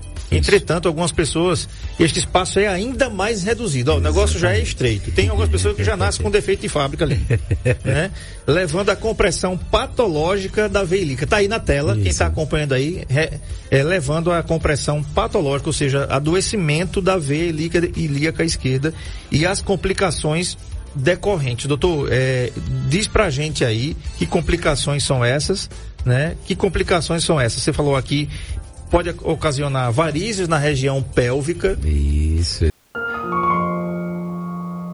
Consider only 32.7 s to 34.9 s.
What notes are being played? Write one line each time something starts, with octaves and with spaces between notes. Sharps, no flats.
A#3 F6
D#6
F3
C#6
C#6
F2 C6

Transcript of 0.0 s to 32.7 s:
Entretanto, algumas pessoas, este espaço é ainda mais reduzido. Ó, o negócio já é estreito. Tem algumas pessoas que já nascem com defeito de fábrica ali. né? Levando a compressão patológica da veia ilíaca. Tá aí na tela, quem Isso. está acompanhando aí, é, é levando a compressão patológica, ou seja, adoecimento da veia ilíaca, ilíaca esquerda e as complicações decorrentes. Doutor, é, diz pra gente aí que complicações são essas, né? Que complicações são essas? Você falou aqui, pode ocasionar varizes na região pélvica, Isso, né?